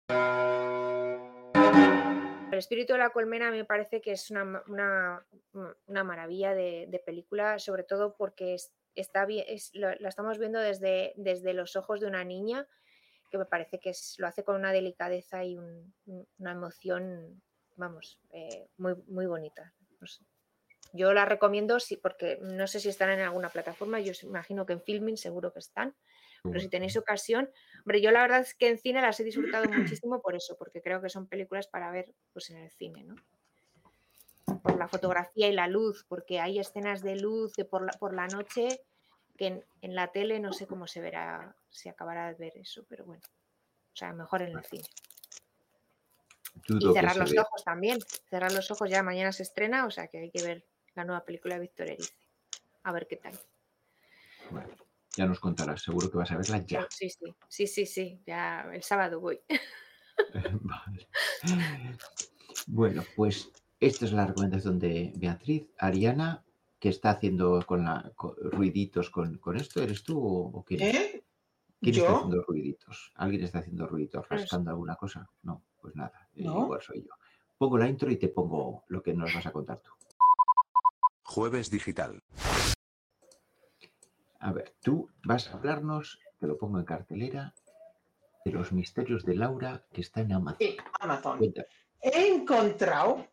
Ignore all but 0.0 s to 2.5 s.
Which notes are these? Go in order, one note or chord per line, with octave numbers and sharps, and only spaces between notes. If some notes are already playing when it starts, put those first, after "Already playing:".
B2
G2
F#2